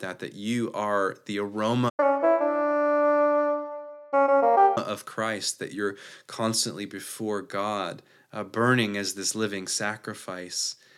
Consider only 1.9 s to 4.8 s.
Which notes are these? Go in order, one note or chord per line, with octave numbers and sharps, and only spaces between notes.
D4
C#4
E4
D4
C#4
C#4
A#3
G4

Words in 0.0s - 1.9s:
that, that you are the aroma